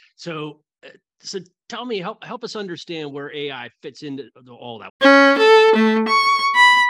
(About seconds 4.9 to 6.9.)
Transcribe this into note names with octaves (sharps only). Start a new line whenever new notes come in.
C#4
A4
A3
C#6
B5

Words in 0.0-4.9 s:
So, uh, so tell me, help, help us understand where AI fits into all that.